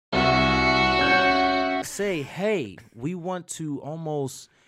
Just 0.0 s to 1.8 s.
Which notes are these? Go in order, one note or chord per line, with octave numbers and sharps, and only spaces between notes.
C2 F#4 E5
C#4 G6